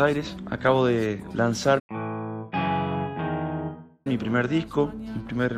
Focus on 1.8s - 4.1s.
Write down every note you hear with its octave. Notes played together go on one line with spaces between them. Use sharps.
A2 E3
F#2 C#3 E3 G#4
E2 D#3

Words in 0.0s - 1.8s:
Aires. Acabo de lanzar